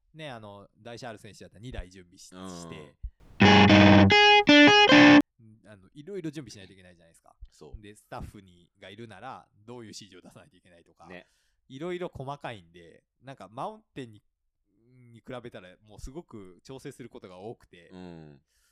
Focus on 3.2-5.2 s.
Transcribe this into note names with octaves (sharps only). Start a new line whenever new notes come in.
G2 G#4
G2 D#4
G#4
D4
G#4
D4 C5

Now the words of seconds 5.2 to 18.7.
んあの、いろいろ準備しないといけないじゃないですか。そで、スタッフにがいるなら、どういう指示を出さないといけないとか、う。ね。いろいろ細かいんで、なんかマウンテンに、に比べたら、もうすごく調整することが多くて、うん。